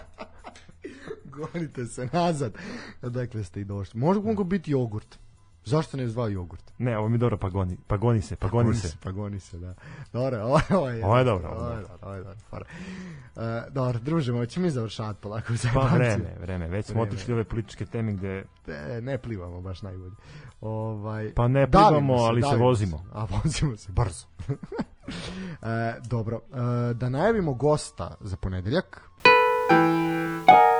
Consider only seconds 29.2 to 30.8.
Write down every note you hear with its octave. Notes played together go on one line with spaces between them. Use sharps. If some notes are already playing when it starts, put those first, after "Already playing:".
A4 B4
E3 G5
A#4 D#5 F#5 G#5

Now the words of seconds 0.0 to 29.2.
Gonite se nazad. Odakle ste i došli. Može mogu biti jogurt. Zašto ne zvao jogurt? Ne, ovo mi dobro, pa Goni, pa Goni se, pa Goni se. Pa goni se, da. Dobro, ovo, ovo je... Ovo je dobro, ovo je dobro, ovo je dobro. fora. E, dobro, družimo, hoće mi završavati polako. za Pa vreme, vreme. Već smo otišli ove političke teme gde E, ne plivamo baš najbolje. Ovaj, Pa ne plivamo, ali se vozimo. A vozimo se brzo. e, dobro, e, da najavimo gosta za ponedeljak.